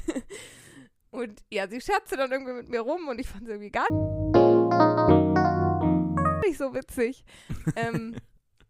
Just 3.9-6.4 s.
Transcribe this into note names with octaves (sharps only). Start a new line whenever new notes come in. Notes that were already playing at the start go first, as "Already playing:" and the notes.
Already playing: G#1 F#2 D#3 D#4
A#2 F3 G#3 C#4 F4
F4
D#4
D#4
F#2 D#3 A#3
F#4
F4
F2 D#3 A#3
C#5
D#5